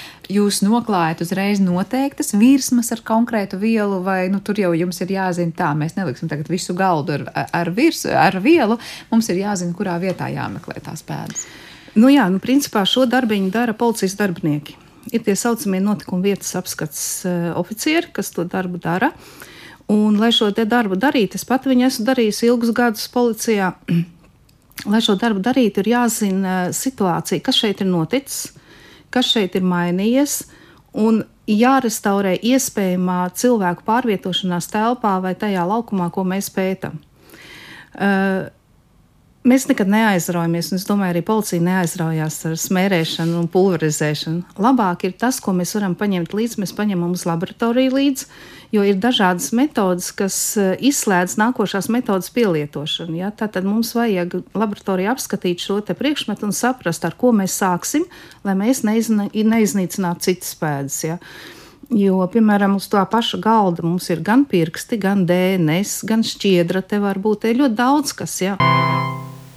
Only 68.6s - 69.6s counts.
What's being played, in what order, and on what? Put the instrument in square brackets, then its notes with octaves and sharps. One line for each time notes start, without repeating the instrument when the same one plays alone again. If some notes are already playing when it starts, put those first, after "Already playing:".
Already playing: [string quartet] C3 E3 [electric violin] C6